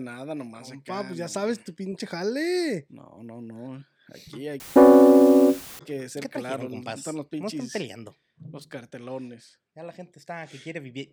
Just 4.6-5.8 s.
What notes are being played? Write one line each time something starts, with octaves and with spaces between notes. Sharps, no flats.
C4 C#4 F#4 B4 D5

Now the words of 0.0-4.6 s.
nada, nomás Compa, acá. pues ya no. sabes tu pinche jale. No, no, no. Aquí hay